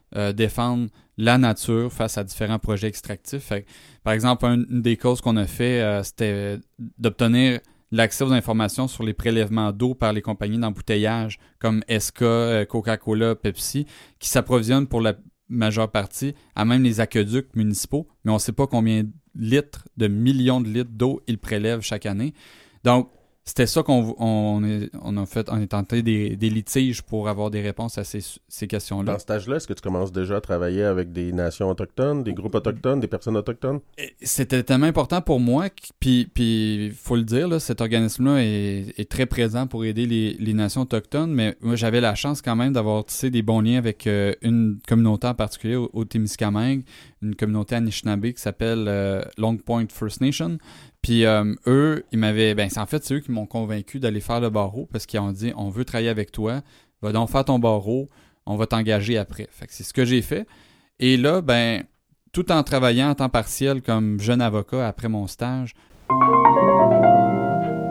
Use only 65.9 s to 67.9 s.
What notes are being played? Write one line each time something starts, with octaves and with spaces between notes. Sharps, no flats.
C3 C6
C#6
A#3
C6
C#2 A#5
C#5
G3
C#5
A#2 E5
E5
C2
F5
C2
G3
E3
A#3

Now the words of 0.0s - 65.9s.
euh, défendre la nature face à différents projets extractifs. Fait par exemple, un- une des causes qu'on a fait, euh, c'était d'obtenir l'accès aux informations sur les prélèvements d'eau par les compagnies d'embouteillage comme SK, euh, Coca-Cola, Pepsi, qui s'approvisionnent pour la majeure partie à même les aqueducs municipaux, mais on ne sait pas combien de litres, de millions de litres d'eau ils prélèvent chaque année. Donc, c'était ça qu'on on est, on a fait, on est tenté des, des litiges pour avoir des réponses à ces, ces questions-là. Dans ce stage-là, est-ce que tu commences déjà à travailler avec des nations autochtones, des groupes autochtones, des personnes autochtones? C'était tellement important pour moi, puis puis faut le dire, là, cet organisme-là est, est très présent pour aider les, les nations autochtones, mais moi j'avais la chance quand même d'avoir tissé des bons liens avec euh, une communauté en particulier au, au Témiscamingue, une communauté Anishinaabe qui s'appelle euh, Long Point First Nation. Puis euh, eux, ils m'avaient, ben c'est en fait c'est eux qui m'ont convaincu d'aller faire le barreau parce qu'ils ont dit on veut travailler avec toi, va donc faire ton barreau, on va t'engager après. Fait que c'est ce que j'ai fait. Et là, ben tout en travaillant en temps partiel comme jeune avocat après mon stage